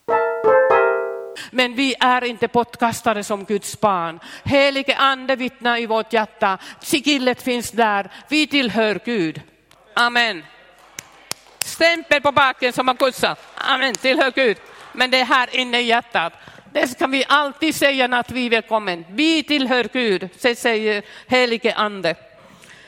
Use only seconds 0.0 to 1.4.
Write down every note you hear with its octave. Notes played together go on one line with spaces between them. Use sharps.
A#4 E5 A5
A4 C5
G4 A#4 E5 G#5 C6 D#6